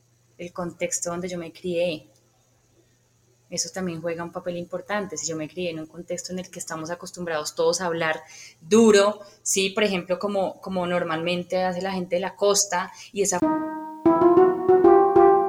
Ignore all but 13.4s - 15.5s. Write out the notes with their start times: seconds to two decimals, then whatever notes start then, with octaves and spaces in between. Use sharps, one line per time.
13.42 D#4
14.06 E4
14.21 F4
14.37 F#4
14.69 F#4
14.84 F4 G4
15.16 F4 G4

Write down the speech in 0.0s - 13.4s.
El contexto donde yo me crié, eso también juega un papel importante. Si yo me crié en un contexto en el que estamos acostumbrados todos a hablar duro, sí, por ejemplo, como, como normalmente hace la gente de la costa, y esa